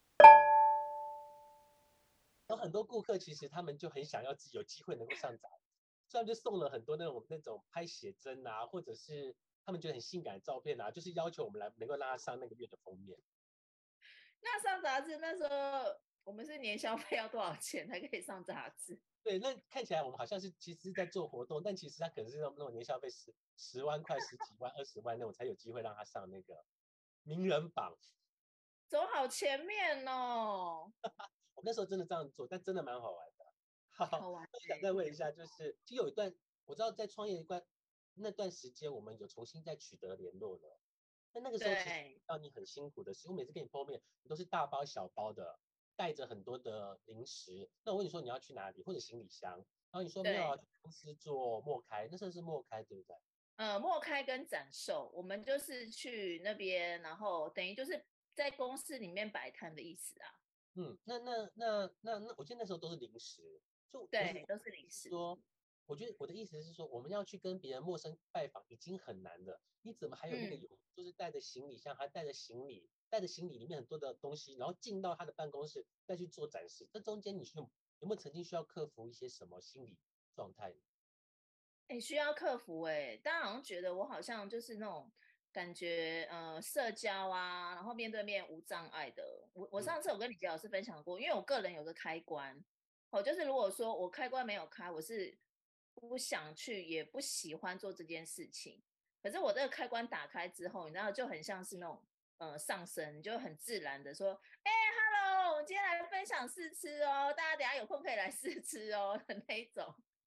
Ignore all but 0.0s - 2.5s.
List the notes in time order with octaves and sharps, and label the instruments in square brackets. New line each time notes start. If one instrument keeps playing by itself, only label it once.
[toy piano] D5 A5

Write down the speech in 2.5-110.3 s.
有很多顾客其实他们就很想要自己有机会能够上杂志，所以就送了很多那种那种拍写真啊，或者是他们觉得很性感的照片啊，就是要求我们来能够让他上那个月的封面。那上杂志那时候我们是年消费要多少钱才可以上杂志？对，那看起来我们好像是其实在做活动，但其实他可能是那种那种年消费十十万块、十几万、二十万那种才有机会让他上那个名人榜，走好前面哦。我那时候真的这样做，但真的蛮好玩的。好玩。想再问一下，就是其实有一段我知道在创业一段那段时间，我们有重新再取得联络了。那那个时候其实让你很辛苦的是，我每次跟你碰面，你都是大包小包的。带着很多的零食，那我问你说你要去哪里，或者行李箱，然后你说没有，公司做莫开，那时候是莫开对不对？呃，莫开跟展售，我们就是去那边，然后等于就是在公司里面摆摊的意思啊。嗯，那那那那那，我记得那时候都是零食，就对，都是零食。说，我觉得我的意思是说，我们要去跟别人陌生拜访已经很难了，你怎么还有那个有，就是带着行李箱，还带着行李？带着行李里面很多的东西，然后进到他的办公室再去做展示。这中间你有有没有曾经需要克服一些什么心理状态？哎，需要克服哎，大家好像觉得我好像就是那种感觉，呃，社交啊，然后面对面无障碍的。我我上次有跟李杰老师分享过，因为我个人有个开关，哦，就是如果说我开关没有开，我是不想去也不喜欢做这件事情。可是我这个开关打开之后，你知道就很像是那种。呃，上升就很自然的说，哎，Hello，我们今天来分享试吃哦，大家等下有空可以来试吃哦 的那种。